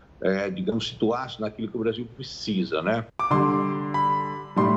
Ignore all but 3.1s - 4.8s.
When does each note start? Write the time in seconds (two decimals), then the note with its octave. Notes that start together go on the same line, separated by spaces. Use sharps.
3.19 D6
3.31 D3 G3 C6
3.94 B5
4.56 A2 G3 C6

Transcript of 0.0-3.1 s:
é, digamos, situar-se naquilo que o Brasil precisa, né?